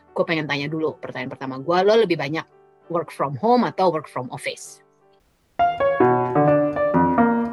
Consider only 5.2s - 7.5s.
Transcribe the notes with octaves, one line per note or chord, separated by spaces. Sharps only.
F5
C#5
B2
D3
D4
D5
F2
A#3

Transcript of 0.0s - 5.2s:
gue pengen tanya dulu pertanyaan pertama gue lo lebih banyak work from home atau work from office?